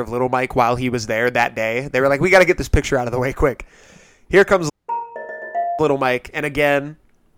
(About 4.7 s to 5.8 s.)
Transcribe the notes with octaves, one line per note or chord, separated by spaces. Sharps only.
A#4 A#5
A#4 D#5
D#5
F4 D#5
F5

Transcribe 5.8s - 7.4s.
Little Mike. And again,